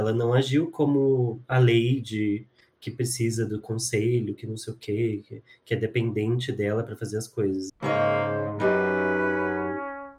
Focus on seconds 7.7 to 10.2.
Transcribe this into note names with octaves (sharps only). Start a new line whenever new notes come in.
G#2 C#3 A#3 C5 C#5 D#5
F#2 C#4 D#4 G4 B4